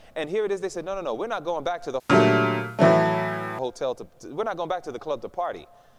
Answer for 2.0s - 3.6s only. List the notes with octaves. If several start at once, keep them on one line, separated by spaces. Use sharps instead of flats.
A#2 D3 F#3 G3 A3
A2 E3 F#3 A3